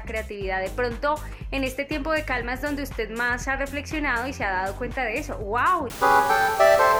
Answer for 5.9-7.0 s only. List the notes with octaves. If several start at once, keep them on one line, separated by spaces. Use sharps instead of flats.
C#4 G4 G#4 B4
A4 G5
G4 D5 E5
A4 C5